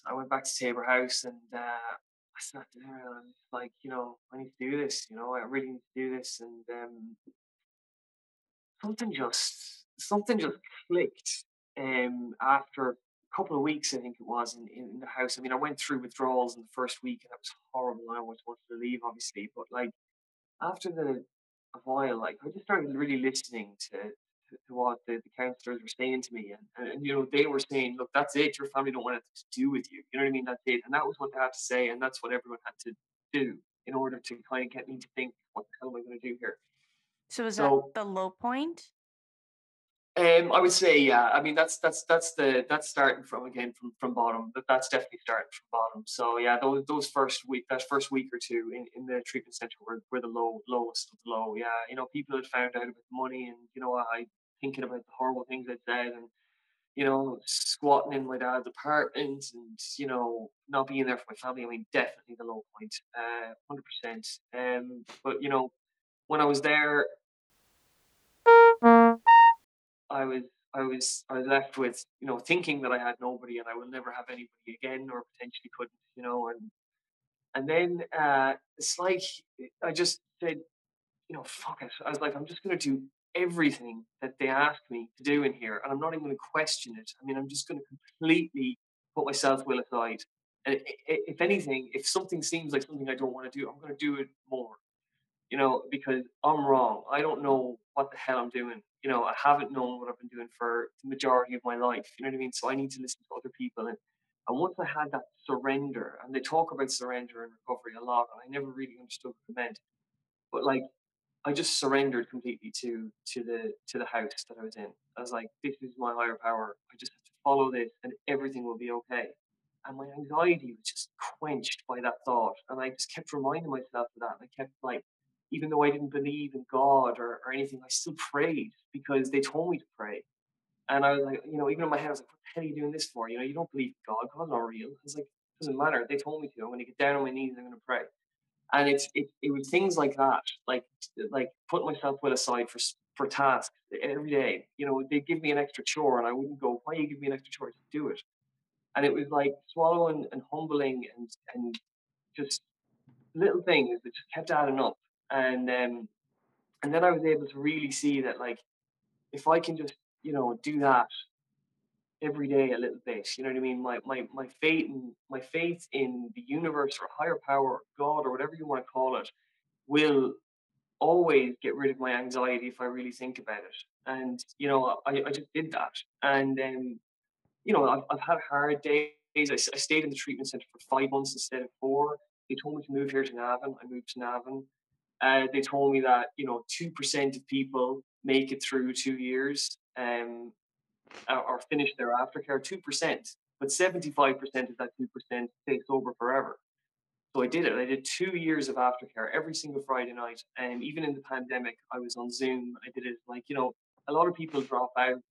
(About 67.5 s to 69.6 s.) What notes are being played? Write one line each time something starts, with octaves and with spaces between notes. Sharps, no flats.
A#4
A#3
A#5